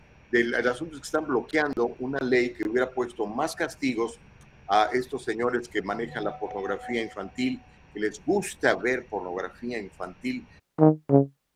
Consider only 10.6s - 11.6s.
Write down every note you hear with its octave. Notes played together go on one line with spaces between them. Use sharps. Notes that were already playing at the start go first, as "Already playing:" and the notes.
D#3
C#3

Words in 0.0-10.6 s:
del asunto es que están bloqueando una ley que hubiera puesto más castigos a estos señores que manejan la pornografía infantil, que les gusta ver pornografía infantil.